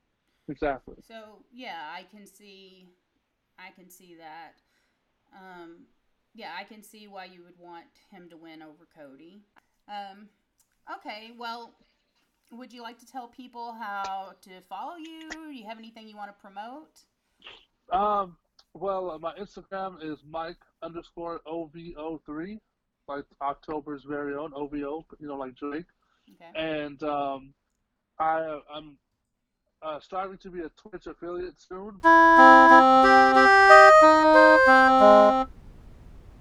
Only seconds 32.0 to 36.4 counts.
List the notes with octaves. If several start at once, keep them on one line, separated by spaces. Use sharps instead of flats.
E4
C4
C4
G4
G4
D#5
D#4
C5
C4
G#3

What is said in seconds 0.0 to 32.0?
Exactly. So yeah, I can see I can see that. Um yeah, I can see why you would want him to win over Cody. Um okay, well would you like to tell people how to follow you? Do you have anything you want to promote? Um, well, uh, my Instagram is Mike underscore OVO3, like October's very own OVO, you know, like Drake. Okay. And um, I, I'm uh, striving to be a Twitch affiliate soon.